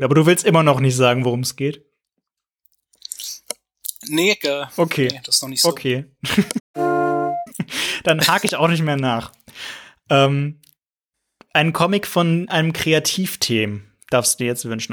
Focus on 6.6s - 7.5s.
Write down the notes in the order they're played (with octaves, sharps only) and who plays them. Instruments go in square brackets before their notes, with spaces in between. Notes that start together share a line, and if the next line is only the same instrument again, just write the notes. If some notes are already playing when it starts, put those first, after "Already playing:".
[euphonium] D3 [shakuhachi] F4 [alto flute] F5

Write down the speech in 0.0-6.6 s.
Aber du willst immer noch nicht sagen, worum es geht? Nee, äh, Okay. nee, das ist noch nicht so. Okay.